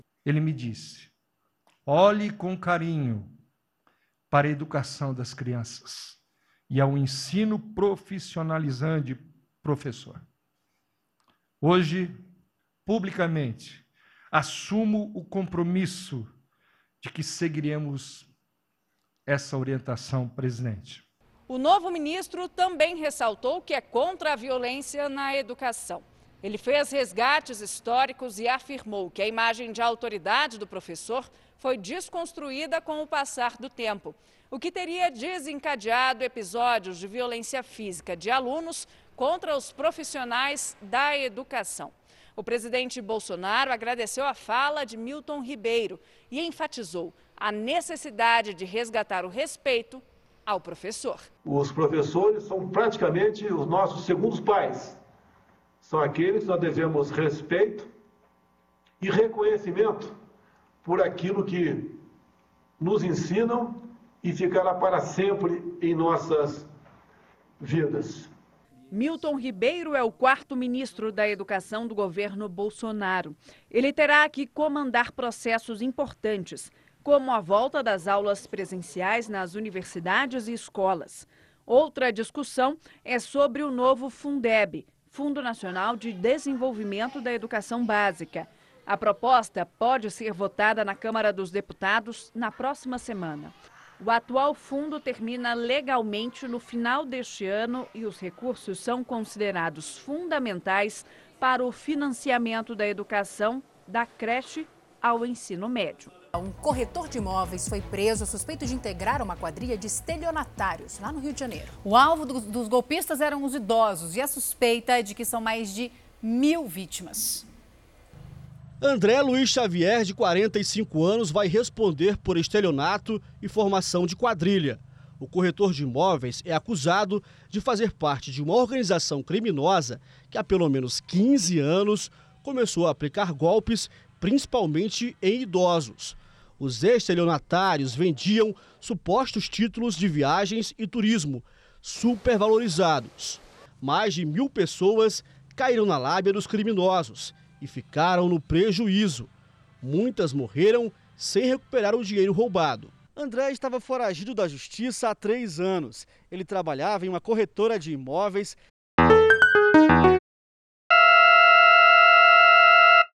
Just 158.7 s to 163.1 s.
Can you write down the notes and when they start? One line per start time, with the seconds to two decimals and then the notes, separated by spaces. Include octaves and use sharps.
158.98 E2
159.10 A4
159.30 G6
159.42 F#6
159.55 G#4
159.74 D#4
159.89 E2
160.04 F#4
160.90 E5 F5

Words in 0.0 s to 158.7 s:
Ele me disse: olhe com carinho para a educação das crianças e ao ensino profissionalizante professor. Hoje, publicamente, assumo o compromisso de que seguiremos essa orientação, presidente. O novo ministro também ressaltou que é contra a violência na educação. Ele fez resgates históricos e afirmou que a imagem de autoridade do professor foi desconstruída com o passar do tempo, o que teria desencadeado episódios de violência física de alunos contra os profissionais da educação. O presidente Bolsonaro agradeceu a fala de Milton Ribeiro e enfatizou a necessidade de resgatar o respeito ao professor. Os professores são praticamente os nossos segundos pais. São aqueles que nós devemos respeito e reconhecimento por aquilo que nos ensinam e ficará para sempre em nossas vidas. Milton Ribeiro é o quarto ministro da Educação do governo Bolsonaro. Ele terá que comandar processos importantes como a volta das aulas presenciais nas universidades e escolas. Outra discussão é sobre o novo Fundeb, Fundo Nacional de Desenvolvimento da Educação Básica. A proposta pode ser votada na Câmara dos Deputados na próxima semana. O atual fundo termina legalmente no final deste ano e os recursos são considerados fundamentais para o financiamento da educação da creche ao ensino médio. Um corretor de imóveis foi preso suspeito de integrar uma quadrilha de estelionatários lá no Rio de Janeiro. O alvo do, dos golpistas eram os idosos e a suspeita é de que são mais de mil vítimas. André Luiz Xavier, de 45 anos, vai responder por estelionato e formação de quadrilha. O corretor de imóveis é acusado de fazer parte de uma organização criminosa que há pelo menos 15 anos começou a aplicar golpes principalmente em idosos. Os estelionatários vendiam supostos títulos de viagens e turismo, supervalorizados. Mais de mil pessoas caíram na lábia dos criminosos e ficaram no prejuízo. Muitas morreram sem recuperar o dinheiro roubado. André estava foragido da justiça há três anos. Ele trabalhava em uma corretora de imóveis